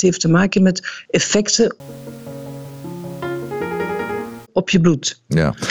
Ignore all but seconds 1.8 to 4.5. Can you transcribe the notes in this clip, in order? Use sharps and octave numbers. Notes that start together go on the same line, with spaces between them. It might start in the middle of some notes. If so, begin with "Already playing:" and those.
Already playing: C#3
A#3
A#3
C#3
C#3
C#3
F3
C#3
C#3 F4
A#3
G#4
F3 A#4
G#4
G3 A#4
G#4
A#2 A#4
G#4
A#2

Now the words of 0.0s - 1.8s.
heeft te maken met effecten